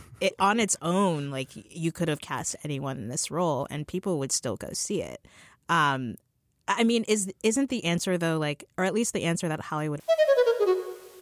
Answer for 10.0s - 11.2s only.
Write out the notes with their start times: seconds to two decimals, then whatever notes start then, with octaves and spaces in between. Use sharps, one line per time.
10.08 E5
10.18 D#5
10.28 C#5
10.37 B4
10.46 A#4
10.59 G#4
10.66 F#4